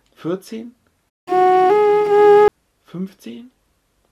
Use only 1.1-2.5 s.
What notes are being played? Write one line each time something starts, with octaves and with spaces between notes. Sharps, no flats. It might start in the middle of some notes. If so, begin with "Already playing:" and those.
F#4
G#4
G#4